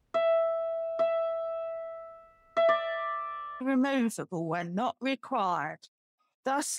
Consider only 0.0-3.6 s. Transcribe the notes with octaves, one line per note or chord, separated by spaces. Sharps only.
E5
E5
E5
D5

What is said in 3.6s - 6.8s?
removable when not required, thus